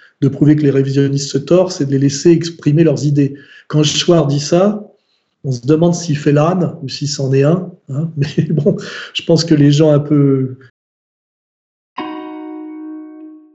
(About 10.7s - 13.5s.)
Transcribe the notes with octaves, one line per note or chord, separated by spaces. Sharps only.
D#4 F#4 F#5 A#5 B5